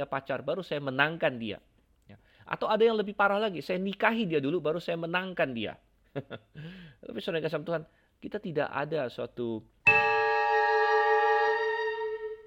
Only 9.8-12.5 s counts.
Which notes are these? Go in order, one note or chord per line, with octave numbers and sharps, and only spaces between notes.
A4 D5 G#5 A#5 E7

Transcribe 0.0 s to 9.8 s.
pacar, baru saya menangkan dia. Ya. Atau ada yang lebih parah lagi, saya nikahi dia dulu, baru saya menangkan dia. Tapi saudara kasih Tuhan, kita tidak ada suatu